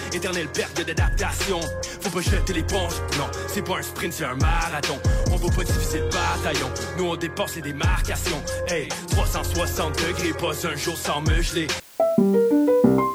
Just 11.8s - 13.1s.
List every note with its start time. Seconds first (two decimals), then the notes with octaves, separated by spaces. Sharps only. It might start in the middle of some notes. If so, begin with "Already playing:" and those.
12.00 E5
12.18 G3
12.34 A#4
12.51 D4
12.67 B4
12.84 C2
12.98 C6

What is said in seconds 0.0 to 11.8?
Éternelle perte d'adaptation. Faut pas jeter l'éponge. Non, c'est pas un sprint, c'est un marathon. On vaut pas diviser le bataillon. Nous on dépasse les démarcations. Hey, 360 degrés Pas un jour sans me geler.